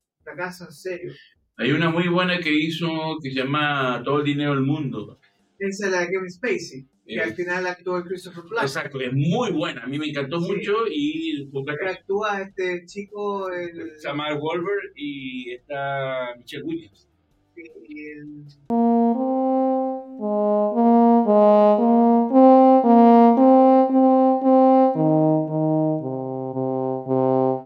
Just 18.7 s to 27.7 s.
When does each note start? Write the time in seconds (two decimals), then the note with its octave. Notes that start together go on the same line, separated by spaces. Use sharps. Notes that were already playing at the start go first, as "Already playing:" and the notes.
Already playing: A#3
19.15 C4
20.20 G#3
20.73 A#3
21.27 G#3
21.79 A#3
22.32 C4
22.84 A#3
23.37 C4
23.91 C4
24.43 C4
24.96 D#3
25.49 D#3
26.02 C3
26.54 C3
27.07 C3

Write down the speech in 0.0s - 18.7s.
fracaso en serio? Hay una muy buena que hizo que se llama Todo el dinero del mundo. Esa es la de Kevin Spacey, que al final actuó el Christopher Plummer. Exacto, es muy buena. A mí me encantó Sí. mucho y Que actúa este chico, el, Se llama Wahlberg y está Michelle Williams. y el